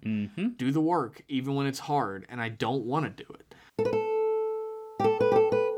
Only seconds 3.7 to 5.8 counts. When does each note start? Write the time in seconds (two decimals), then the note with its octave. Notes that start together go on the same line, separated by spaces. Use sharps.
3.79 A4
3.85 B4
3.93 A4
5.00 G4
5.04 A4
5.20 B4
5.32 G4
5.36 A4
5.52 B4